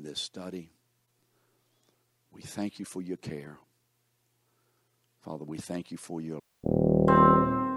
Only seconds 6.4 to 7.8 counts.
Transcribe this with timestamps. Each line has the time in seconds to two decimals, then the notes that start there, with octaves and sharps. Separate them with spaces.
6.65 D#1
7.08 C4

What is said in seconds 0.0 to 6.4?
this study. We thank you for your care. Father, we thank you for your